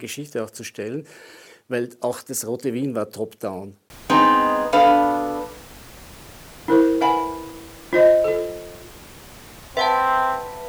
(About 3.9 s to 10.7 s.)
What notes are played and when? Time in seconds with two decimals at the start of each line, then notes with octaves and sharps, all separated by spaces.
4.09 G#3 B3 C4 D#4
4.73 B2 D4 A4 B4 F5
6.68 E4 A#4 C5
7.01 B4 E5 F#5 G#5 B5
7.93 F4 C5 D#5
8.24 F4 A4
9.77 C4 B4 E5 F#5 A5